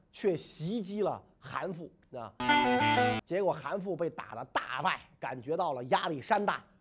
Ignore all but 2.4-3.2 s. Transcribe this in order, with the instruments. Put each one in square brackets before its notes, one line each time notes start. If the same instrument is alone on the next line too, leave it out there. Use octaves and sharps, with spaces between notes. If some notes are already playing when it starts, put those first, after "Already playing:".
Already playing: [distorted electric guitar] B2
[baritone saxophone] D4
B3
[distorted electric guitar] A2 [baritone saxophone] D4
[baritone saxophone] B3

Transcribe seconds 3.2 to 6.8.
结果韩馥被打得大败，感觉到了压力山大